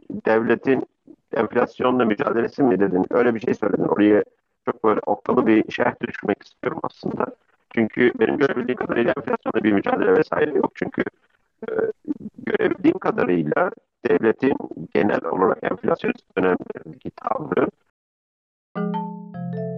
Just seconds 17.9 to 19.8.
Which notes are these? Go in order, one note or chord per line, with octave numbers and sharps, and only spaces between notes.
F3 G#3 G#4
A5
C3 F3
A4 E5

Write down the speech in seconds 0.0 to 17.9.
devletin enflasyonla mücadelesi mi dedin? Öyle bir şey söyledin. Oraya çok böyle okkalı bir şerh düşmek istiyorum aslında. Çünkü benim görebildiğim kadarıyla enflasyonla bir mücadele vesaire yok. Çünkü e, görebildiğim kadarıyla devletin genel olarak enflasyon dönemlerindeki tavrı